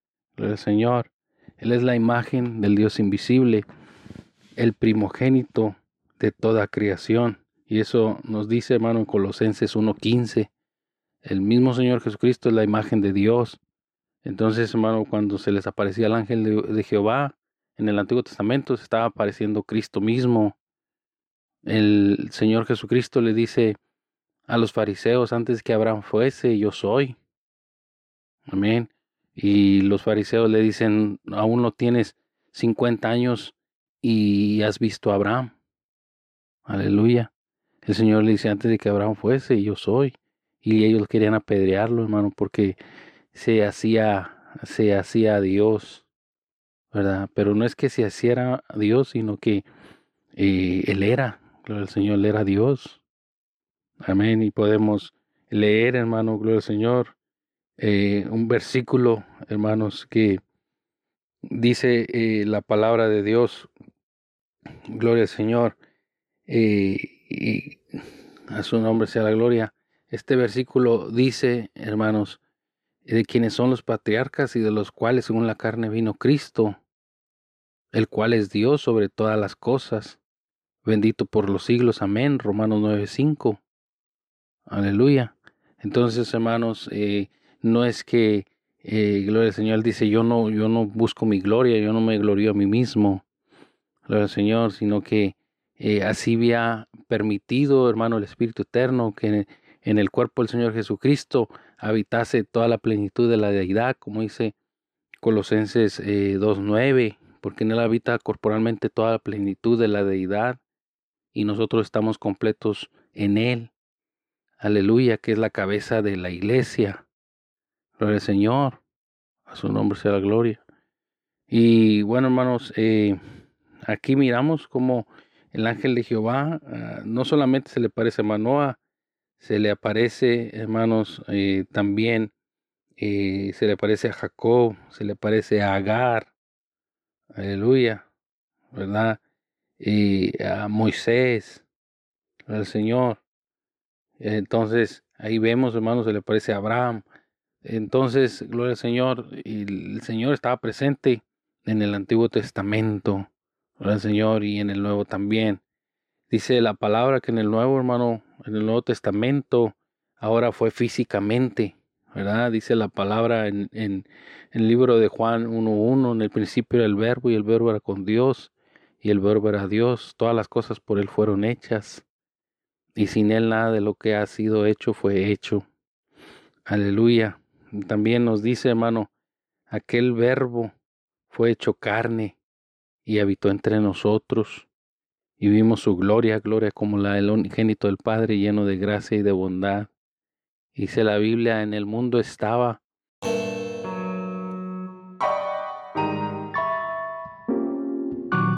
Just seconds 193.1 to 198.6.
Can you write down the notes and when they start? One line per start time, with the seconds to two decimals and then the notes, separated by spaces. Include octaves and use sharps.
193.23 G2 A#2 A3
193.84 F#3
195.21 D5 D#5 F#5 G5 B5 C#6
195.95 G#2 D#3 G3 A#5 D#7
196.54 E5 B5 C#6 A6
197.48 A#3 C4 C#4 F4 G4
198.32 A#2 D#3 F#3 C#6 D6 F#6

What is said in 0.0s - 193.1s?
el Señor. Él es la imagen del Dios invisible, el primogénito de toda creación. Y eso nos dice, hermano, en Colosenses 1.15. El mismo Señor Jesucristo es la imagen de Dios. Entonces, hermano, cuando se les aparecía el ángel de, de Jehová en el Antiguo Testamento, se estaba apareciendo Cristo mismo. El Señor Jesucristo le dice, a los fariseos antes que Abraham fuese, yo soy. Amén. Y los fariseos le dicen, aún no tienes 50 años y has visto a Abraham. Aleluya. El Señor le dice, antes de que Abraham fuese, yo soy. Y ellos querían apedrearlo, hermano, porque se hacía, se hacía Dios, ¿verdad? Pero no es que se hiciera Dios, sino que eh, Él era, el Señor era Dios. Amén. Y podemos leer, hermano, gloria al Señor, eh, un versículo, hermanos, que dice eh, la palabra de Dios, gloria al Señor, y a su nombre sea la gloria. Este versículo dice, hermanos, de quienes son los patriarcas y de los cuales según la carne vino Cristo, el cual es Dios sobre todas las cosas, bendito por los siglos. Amén. Romanos 9:5. Aleluya. Entonces, hermanos, eh, no es que, eh, gloria al Señor, dice, yo no, yo no busco mi gloria, yo no me glorio a mí mismo, gloria al Señor, sino que eh, así había permitido, hermano, el Espíritu Eterno que en el cuerpo del Señor Jesucristo habitase toda la plenitud de la deidad, como dice Colosenses 2.9, eh, porque en él habita corporalmente toda la plenitud de la deidad y nosotros estamos completos en él. Aleluya, que es la cabeza de la iglesia. Gloria al Señor. A su nombre sea la gloria. Y bueno, hermanos, eh, aquí miramos como el ángel de Jehová ah, no solamente se le parece a Manoah, se le aparece, hermanos, eh, también eh, se le aparece a Jacob, se le aparece a Agar, aleluya, ¿verdad? Y a Moisés, al Señor. Entonces, ahí vemos, hermanos, se le aparece a Abraham. Entonces, gloria al Señor, y el Señor estaba presente en el Antiguo Testamento, gloria al Señor, y en el Nuevo también. Dice la palabra que en el Nuevo, hermano, en el Nuevo Testamento, ahora fue físicamente, ¿verdad? Dice la palabra en, el libro de Juan 1.1, en el principio era el verbo y el verbo era con Dios y el verbo era Dios, todas las cosas por él fueron hechas y sin él nada de lo que ha sido hecho fue hecho. Aleluya. También nos dice, hermano, aquel verbo fue hecho carne y habitó entre nosotros y vimos su gloria, gloria como la del unigénito del Padre, lleno de gracia y de bondad. Dice la Biblia, en el mundo estaba,